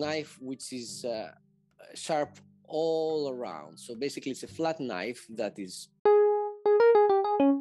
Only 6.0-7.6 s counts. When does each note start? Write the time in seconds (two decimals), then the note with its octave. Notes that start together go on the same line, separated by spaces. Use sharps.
6.05 G#4
6.66 G#4
6.80 A#4
6.95 G#4
7.09 G4
7.24 G#4
7.40 C#4